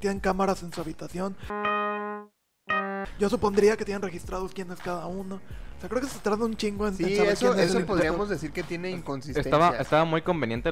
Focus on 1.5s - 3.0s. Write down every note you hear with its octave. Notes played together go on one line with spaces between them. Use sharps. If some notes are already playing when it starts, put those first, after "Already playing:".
Already playing: G#3
D#5
G3 D#5